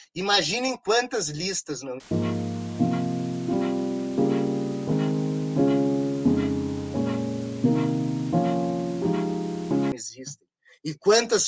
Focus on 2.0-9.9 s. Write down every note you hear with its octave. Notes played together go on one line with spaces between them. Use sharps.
G#2 F3 A#3 F4
C3 F3 A#3
G3 C4 F4
C#3 G3 A#3 F4 G#4
D#3 G#3 C4
C#3 G#3 C#4 F4 G#4
F2 C#3 G#3 D#4
A#2 G#3 C#4
C3 D#3 A#3 D#4 A#4
F3 A#3 C#4
F3 G#3 D#4 G4
C#3 G#3 C#4 F4 G#4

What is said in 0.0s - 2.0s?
imaginem quantas listas não